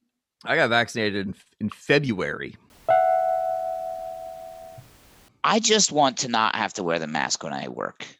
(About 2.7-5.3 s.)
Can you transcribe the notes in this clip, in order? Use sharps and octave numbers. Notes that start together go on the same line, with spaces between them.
E5 F#5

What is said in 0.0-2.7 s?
I got vaccinated in, in February.